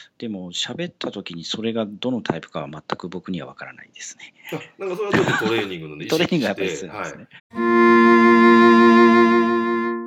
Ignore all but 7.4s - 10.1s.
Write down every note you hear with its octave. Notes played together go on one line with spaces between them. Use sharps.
A#3 F4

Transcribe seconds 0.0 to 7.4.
でも喋った時にそれがどのタイプかは全く僕には分からないですね。なんかそれはちょっとトレーニングので トレーニングがやっぱり必要ですね。